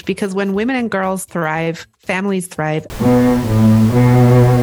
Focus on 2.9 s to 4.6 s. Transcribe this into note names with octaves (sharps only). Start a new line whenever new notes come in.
B2
A2
B2